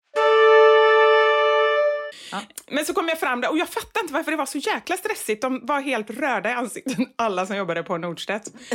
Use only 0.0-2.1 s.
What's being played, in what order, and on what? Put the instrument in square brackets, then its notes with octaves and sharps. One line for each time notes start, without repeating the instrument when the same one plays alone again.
[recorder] A4 [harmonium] D5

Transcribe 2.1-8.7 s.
Ja. Men så kom jag fram där och jag fattar inte varför det var så jäkla stressigt. De var helt röda i ansiktet, alla som jobbade på Nordstedt.